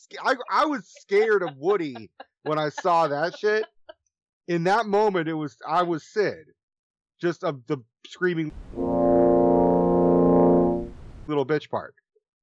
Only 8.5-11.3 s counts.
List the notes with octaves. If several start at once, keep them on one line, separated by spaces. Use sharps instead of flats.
F2 A#2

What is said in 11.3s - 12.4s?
little bitch part.